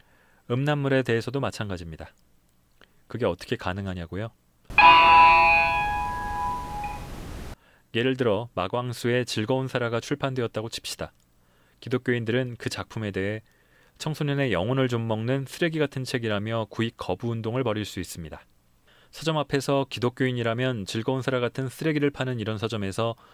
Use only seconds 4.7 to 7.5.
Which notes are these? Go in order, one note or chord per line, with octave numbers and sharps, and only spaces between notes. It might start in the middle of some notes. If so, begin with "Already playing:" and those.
G#5 B5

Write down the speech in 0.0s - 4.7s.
음란물에 대해서도 마찬가지입니다. 그게 어떻게 가능하냐고요?